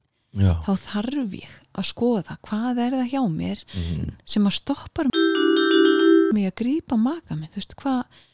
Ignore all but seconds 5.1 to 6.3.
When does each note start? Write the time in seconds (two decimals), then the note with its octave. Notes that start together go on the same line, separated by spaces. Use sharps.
5.13 E4 G4
5.35 D4 F#4
5.56 E4 G4
5.71 D4 F#4
5.85 E4 G4
5.99 E4 G4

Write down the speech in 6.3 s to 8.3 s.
mig að grípa maka minn. Þú veist, hvað